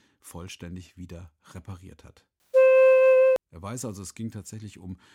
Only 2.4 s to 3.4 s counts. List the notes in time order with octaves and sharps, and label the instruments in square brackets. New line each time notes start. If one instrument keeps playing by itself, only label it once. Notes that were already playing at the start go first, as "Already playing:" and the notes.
[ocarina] C5